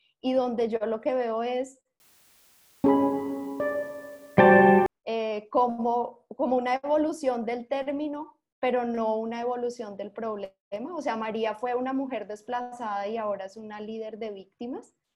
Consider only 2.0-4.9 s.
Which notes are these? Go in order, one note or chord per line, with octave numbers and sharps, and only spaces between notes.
C#4 G#4 B5
D5
G3 F#4 C5 D5 G5 A5